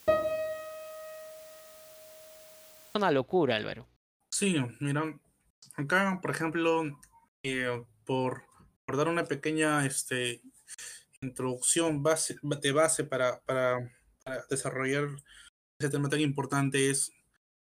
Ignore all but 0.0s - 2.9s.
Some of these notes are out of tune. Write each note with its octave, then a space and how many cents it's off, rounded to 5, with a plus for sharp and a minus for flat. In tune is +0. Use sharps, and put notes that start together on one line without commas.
D#5 +15